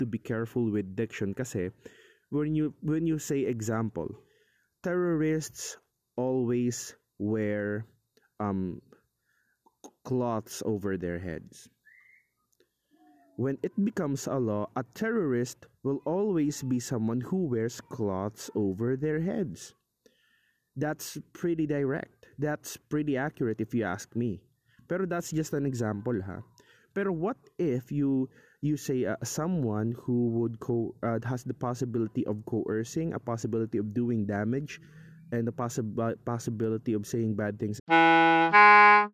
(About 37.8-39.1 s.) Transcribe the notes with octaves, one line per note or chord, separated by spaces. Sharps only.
E3
G#3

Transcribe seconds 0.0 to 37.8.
to be careful with diction kasi when you when you say example, terrorists always wear um, cloths over their heads. When it becomes a law, a terrorist will always be someone who wears cloths over their heads. That's pretty direct. That's pretty accurate if you ask me. Pero that's just an example, ha? Pero what if you you say uh, someone who would co uh, has the possibility of coercing, a possibility of doing damage, and the possi- possibility of saying bad things